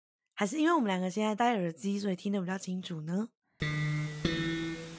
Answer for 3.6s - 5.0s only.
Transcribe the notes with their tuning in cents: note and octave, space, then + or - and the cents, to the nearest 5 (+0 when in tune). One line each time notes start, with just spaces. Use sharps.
D3 +45
E3 -5